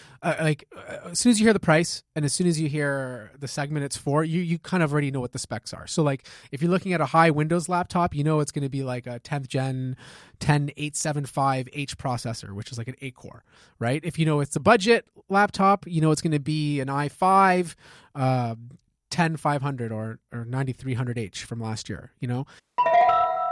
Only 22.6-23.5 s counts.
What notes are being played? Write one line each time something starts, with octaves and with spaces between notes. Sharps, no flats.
B5
E5
F5
F#5
E6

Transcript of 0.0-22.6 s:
uh, like, uh, as soon as you hear the price and as soon as you hear the segment it's for, you you kind of already know what the specs are. So, like, if you're looking at a high Windows laptop, you know it's going to be like a 10th gen 10875H processor, which is like an 8 core, right? If you know it's a budget laptop, you know it's going to be an i5. Uh, 10500 or or 9300H from last year, you know.